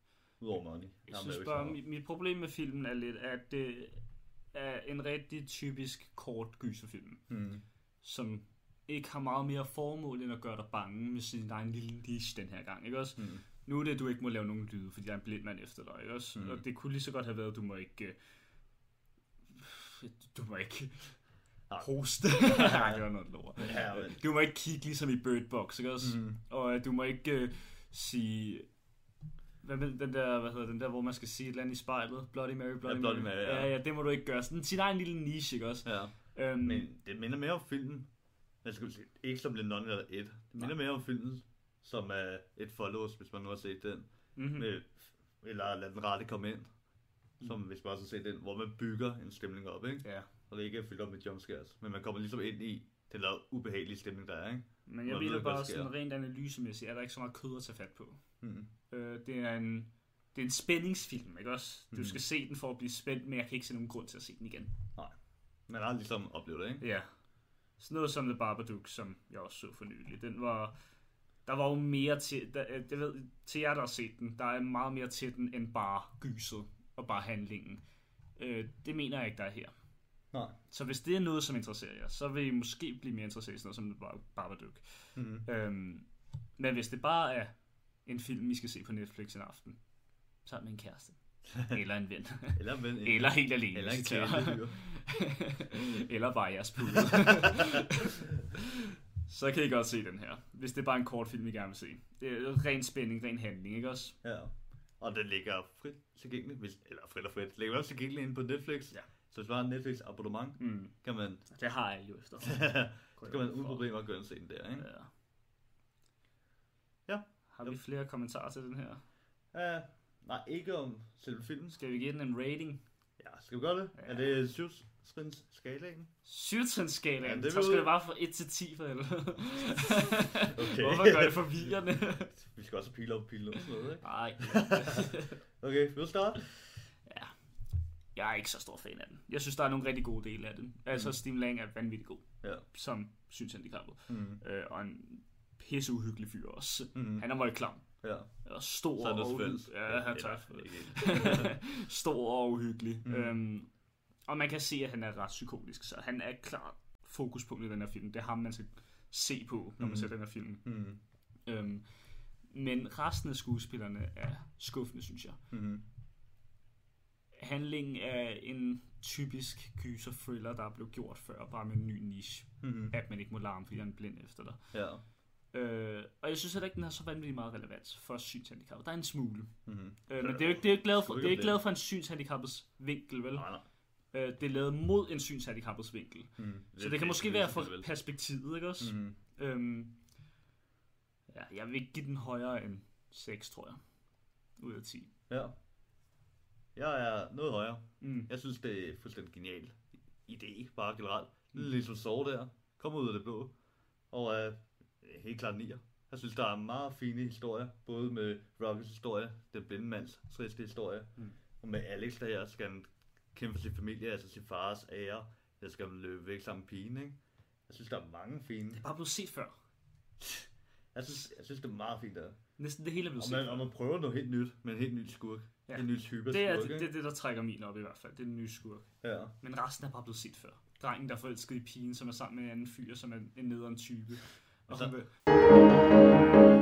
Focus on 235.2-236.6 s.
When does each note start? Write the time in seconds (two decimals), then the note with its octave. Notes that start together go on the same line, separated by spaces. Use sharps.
235.27 D#2 G#4
235.42 A#4
235.49 D#3 G#3 C#4
235.55 D#4
235.70 D#2 D#4
235.90 D#3 G#3 C#4
236.12 D#2
236.33 D#3 G#3 C#4